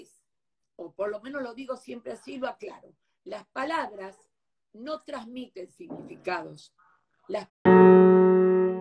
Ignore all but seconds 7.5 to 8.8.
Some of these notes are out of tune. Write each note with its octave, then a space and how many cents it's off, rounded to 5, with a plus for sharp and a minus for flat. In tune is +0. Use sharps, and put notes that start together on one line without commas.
F#3 +0 A3 +0 G#4 +0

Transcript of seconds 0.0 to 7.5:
es, o por lo menos lo digo siempre así, lo aclaro, las palabras no transmiten significados, las